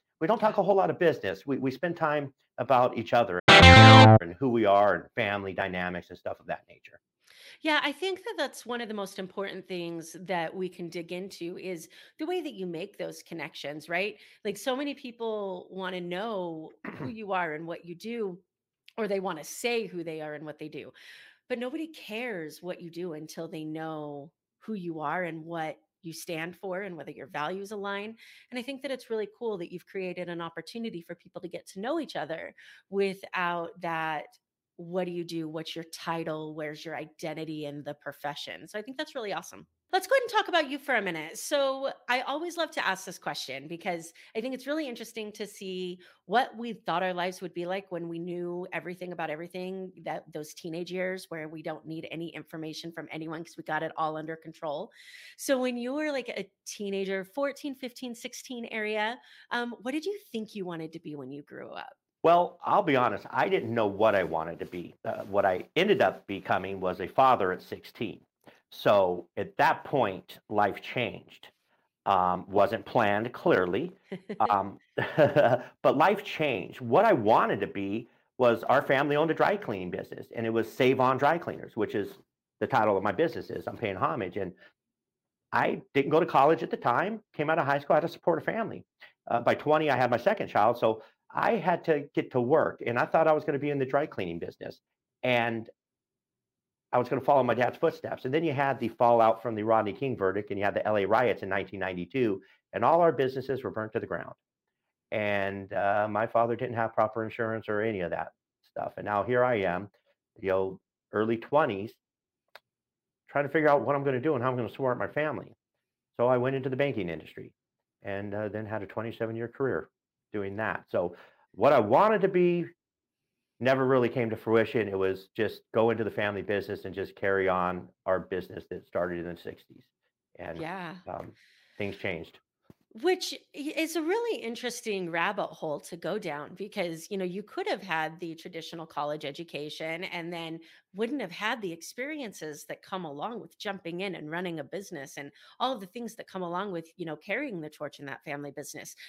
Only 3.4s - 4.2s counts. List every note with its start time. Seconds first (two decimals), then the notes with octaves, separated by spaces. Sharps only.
3.49 E3 G3
3.62 F2 C4
3.76 A2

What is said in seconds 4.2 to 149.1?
and who we are and family dynamics and stuff of that nature Yeah, I think that that's one of the most important things that we can dig into is the way that you make those connections, right? Like so many people want to know who you are and what you do, or they want to say who they are and what they do. But nobody cares what you do until they know who you are and what you stand for and whether your values align. And I think that it's really cool that you've created an opportunity for people to get to know each other without that what do you do? What's your title? Where's your identity in the profession? So I think that's really awesome. Let's go ahead and talk about you for a minute. So, I always love to ask this question because I think it's really interesting to see what we thought our lives would be like when we knew everything about everything, that those teenage years where we don't need any information from anyone because we got it all under control. So, when you were like a teenager, 14, 15, 16 area, um, what did you think you wanted to be when you grew up? Well, I'll be honest, I didn't know what I wanted to be. Uh, what I ended up becoming was a father at 16. So at that point, life changed. Um, wasn't planned clearly, um, but life changed. What I wanted to be was our family owned a dry cleaning business, and it was Save On Dry Cleaners, which is the title of my business. Is I'm paying homage, and I didn't go to college at the time. Came out of high school, I had to support a family. Uh, by 20, I had my second child, so I had to get to work and I thought I was going to be in the dry cleaning business. And I was going to follow my dad's footsteps. And then you had the fallout from the Rodney King verdict and you had the LA riots in 1992, and all our businesses were burnt to the ground. And uh, my father didn't have proper insurance or any of that stuff. And now here I am, you know, early 20s, trying to figure out what I'm going to do and how I'm going to support my family. So I went into the banking industry and uh, then had a 27 year career doing that. So what I wanted to be never really came to fruition. It was just go into the family business and just carry on our business that started in the 60s. And yeah, um, things changed which is a really interesting rabbit hole to go down because you know you could have had the traditional college education and then wouldn't have had the experiences that come along with jumping in and running a business and all of the things that come along with you know carrying the torch in that family business.